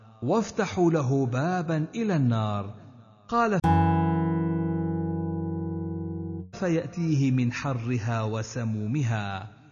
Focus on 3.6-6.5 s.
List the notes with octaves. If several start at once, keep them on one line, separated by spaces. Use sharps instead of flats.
F#2 E3